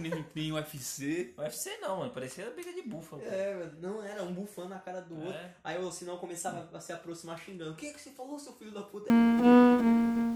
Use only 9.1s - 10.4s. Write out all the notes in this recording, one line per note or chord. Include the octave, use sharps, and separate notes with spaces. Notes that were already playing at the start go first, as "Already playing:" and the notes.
Already playing: A#3
B3
A#3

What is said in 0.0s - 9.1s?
nem, nem UFC. O UFC não, mano. Parecia briga de búfalo. cara. É, não era um bufando na cara do outro. É. Aí o sinal começava a se aproximar xingando. O que é que você falou, seu filho da puta?